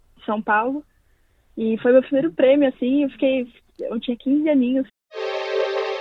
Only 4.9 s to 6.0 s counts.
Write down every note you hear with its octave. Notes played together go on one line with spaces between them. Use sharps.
G4 A4 C5 C#5 D#5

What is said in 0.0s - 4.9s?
São Paulo. E foi meu primeiro prêmio, assim, eu fiquei. Eu tinha 15 aninhos